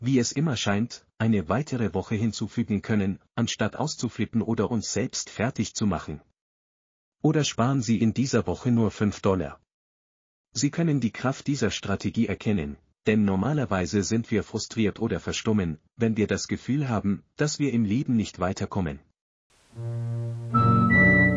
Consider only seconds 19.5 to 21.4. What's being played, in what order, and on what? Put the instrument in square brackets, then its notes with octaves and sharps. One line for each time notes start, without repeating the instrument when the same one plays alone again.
[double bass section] A#2
[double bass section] F#1 A#2 A#3 [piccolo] E6
[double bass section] B1 F#2 D3 [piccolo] B6